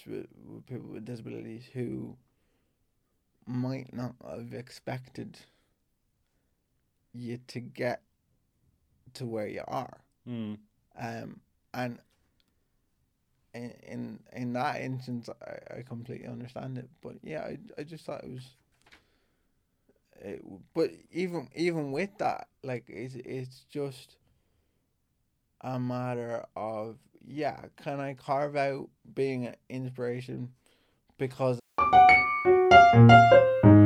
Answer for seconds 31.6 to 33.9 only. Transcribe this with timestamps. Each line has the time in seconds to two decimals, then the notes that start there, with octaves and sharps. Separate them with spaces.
31.78 D6
31.93 F#5
32.09 C#7
32.45 F#4
32.71 F5
32.93 A#2
33.09 F5
33.31 C5
33.63 G#2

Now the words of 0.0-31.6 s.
with, with people with disabilities who might not have expected you to get to where you are. mm, Um, and in in in that instance, I, I completely understand it. But yeah, I, I just thought it was. It, but even even with that, like it's it's just a matter of yeah, can I carve out being an inspiration because